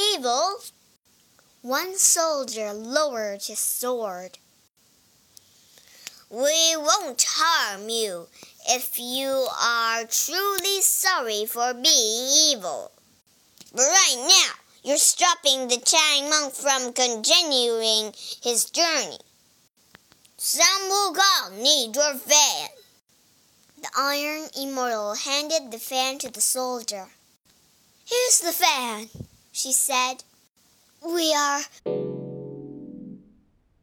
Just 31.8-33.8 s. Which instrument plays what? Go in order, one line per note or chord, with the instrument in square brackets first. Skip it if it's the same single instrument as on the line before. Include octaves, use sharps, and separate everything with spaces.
[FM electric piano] C#3 E3 F#3 G#3 B3 D4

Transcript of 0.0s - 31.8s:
evil. One soldier lowered his sword. We won't harm you if you are truly sorry for being evil. But right now, you're stopping the Tang monk from continuing his journey. Sun Wukong need your fan. The Iron Immortal handed the fan to the soldier. Here's the fan, she said. We are